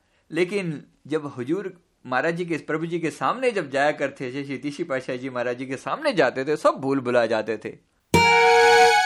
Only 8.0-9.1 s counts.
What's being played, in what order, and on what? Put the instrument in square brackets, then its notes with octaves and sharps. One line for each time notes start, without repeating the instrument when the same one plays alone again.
[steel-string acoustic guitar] A#4 [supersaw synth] F#5 G#5 C#7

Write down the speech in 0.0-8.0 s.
लेकिन जब हजूर महाराज जी के, प्रभु जी के सामने जब जाया करते थे, श्री पाशाह जी महाराज जी के सामने जाते थे, सब भूल भुला जाते थे।